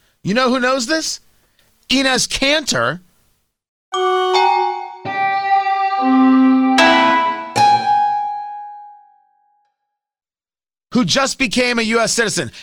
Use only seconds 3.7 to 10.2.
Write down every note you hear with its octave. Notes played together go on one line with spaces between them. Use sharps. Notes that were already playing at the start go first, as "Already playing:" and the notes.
F#4 F#5 D6
G5 G#5 A#5
G4
C4
A#3 E4 F#5 A5 B5
G5 G#5